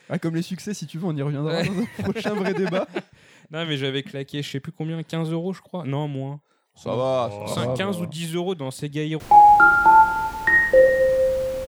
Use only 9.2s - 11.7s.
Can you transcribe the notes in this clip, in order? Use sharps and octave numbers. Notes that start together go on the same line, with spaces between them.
G#5
F6
A5
A#6
C5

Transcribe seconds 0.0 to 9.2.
Ah, comme les succès, si tu veux, on y reviendra Ouais. dans un prochain vrai débat. Non mais j'avais claqué je sais plus combien 15 euros je crois. Non moins. Ça va. Oh. ça Cinq- va. 15 ou 10 euros dans Sega Heroes.